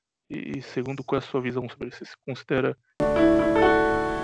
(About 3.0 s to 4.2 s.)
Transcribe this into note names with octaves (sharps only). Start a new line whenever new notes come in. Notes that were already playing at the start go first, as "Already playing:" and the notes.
Already playing: D3 A3 D4 F#4
E4
E4
A4
F#4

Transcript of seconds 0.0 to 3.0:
E segundo, qual é a sua visão sobre isso? Você se considera